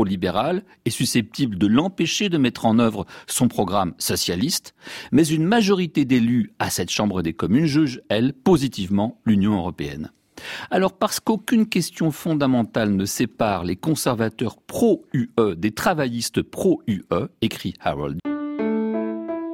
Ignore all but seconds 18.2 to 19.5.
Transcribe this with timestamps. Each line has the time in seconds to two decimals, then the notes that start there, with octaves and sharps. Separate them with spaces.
18.25 D4
18.59 A3
18.94 E4
19.28 E4